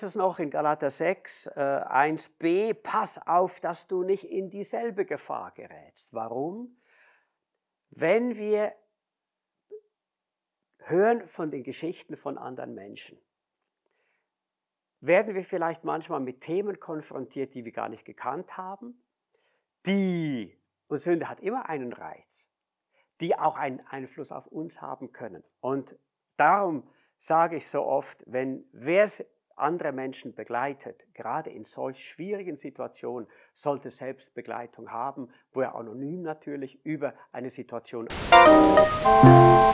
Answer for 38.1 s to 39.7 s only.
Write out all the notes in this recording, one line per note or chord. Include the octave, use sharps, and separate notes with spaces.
F4 B4 C5 F5 A#5 D6
F#2 G3 D#4 D#5
D#5
A3 G5 C6
C3 F4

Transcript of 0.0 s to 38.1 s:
es noch in Galater 6, äh, 1b, pass auf, dass du nicht in dieselbe Gefahr gerätst. Warum? Wenn wir hören von den Geschichten von anderen Menschen, werden wir vielleicht manchmal mit Themen konfrontiert, die wir gar nicht gekannt haben, die, und Sünde hat immer einen Reiz, die auch einen Einfluss auf uns haben können. Und darum sage ich so oft, wenn wer andere Menschen begleitet, gerade in solch schwierigen Situationen, sollte Selbstbegleitung haben, wo er anonym natürlich über eine Situation